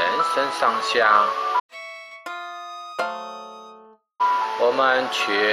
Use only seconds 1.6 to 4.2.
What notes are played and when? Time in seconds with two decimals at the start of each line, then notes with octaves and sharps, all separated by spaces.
1.70 E5 C#6
2.26 F4 D#6
2.99 F#3 A3 C5 C#5 F5